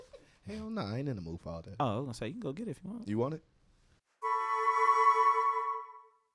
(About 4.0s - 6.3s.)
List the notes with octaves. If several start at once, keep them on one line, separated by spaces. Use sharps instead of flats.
A4 B5 C#6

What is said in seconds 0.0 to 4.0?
Hell no, I ain't in the mood for all that. Oh, I was gonna say you can go get it if you want. You want it?